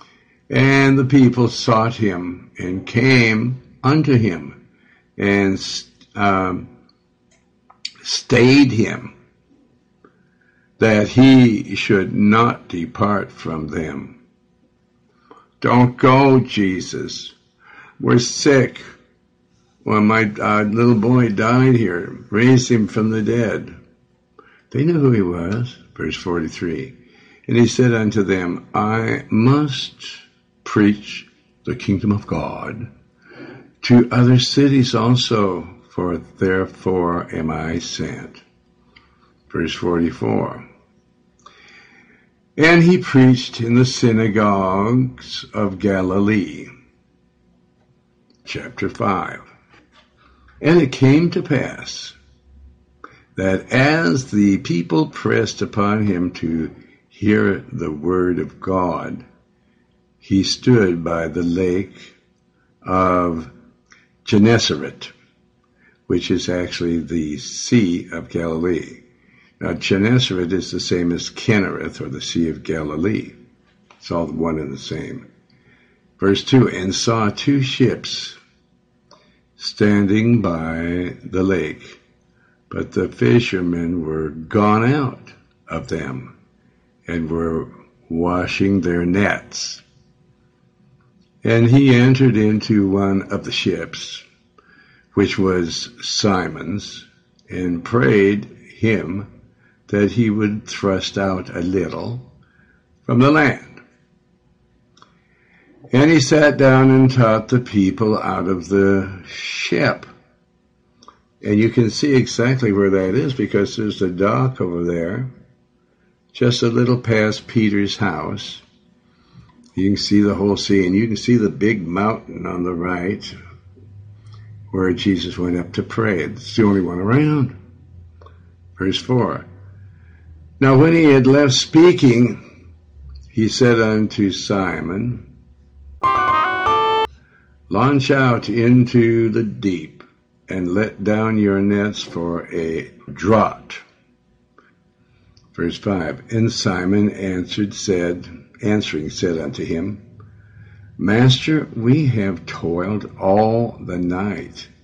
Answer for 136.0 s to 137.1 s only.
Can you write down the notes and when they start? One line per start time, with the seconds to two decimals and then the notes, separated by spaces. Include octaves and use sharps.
136.04 G4 C6
136.15 F#4 D6
136.28 D#4 C6
136.45 F#4
136.66 A4 D6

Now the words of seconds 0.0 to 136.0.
And the people sought him and came unto him and um, stayed him that he should not depart from them. Don't go, Jesus. We're sick. Well, my uh, little boy died here. Raise him from the dead. They knew who he was. Verse 43. And he said unto them, I must preach the kingdom of God to other cities also, for therefore am I sent. Verse 44. And he preached in the synagogues of Galilee. Chapter 5. And it came to pass that as the people pressed upon him to hear the word of God, he stood by the lake of Gennesaret, which is actually the Sea of Galilee. Now, Gennesaret is the same as Kinnereth or the Sea of Galilee. It's all one and the same. Verse 2 And saw two ships standing by the lake, but the fishermen were gone out of them and were washing their nets. And he entered into one of the ships, which was Simon's, and prayed him that he would thrust out a little from the land. And he sat down and taught the people out of the ship. And you can see exactly where that is because there's a dock over there, just a little past Peter's house. You can see the whole sea, and you can see the big mountain on the right where Jesus went up to pray. It's the only one around. Verse 4 now when he had left speaking, he said unto Simon,